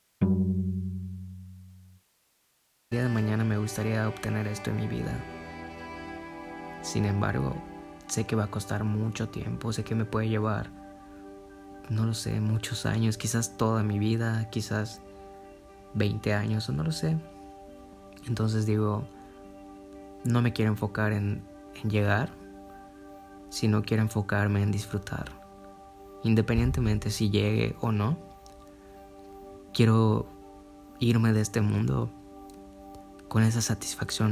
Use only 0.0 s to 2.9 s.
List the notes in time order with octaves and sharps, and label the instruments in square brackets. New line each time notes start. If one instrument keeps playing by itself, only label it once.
[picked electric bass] F#2 F#3 G3